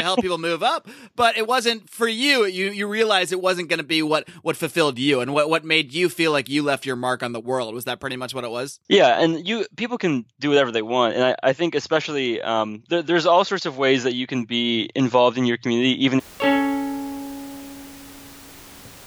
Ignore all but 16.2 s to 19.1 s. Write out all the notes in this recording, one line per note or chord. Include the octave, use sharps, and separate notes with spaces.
C#4 A4 C#5